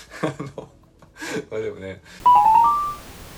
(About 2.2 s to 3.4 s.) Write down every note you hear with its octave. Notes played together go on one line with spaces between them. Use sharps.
B5
G#5
A5
A#5
D6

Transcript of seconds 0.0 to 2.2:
あのまあでもね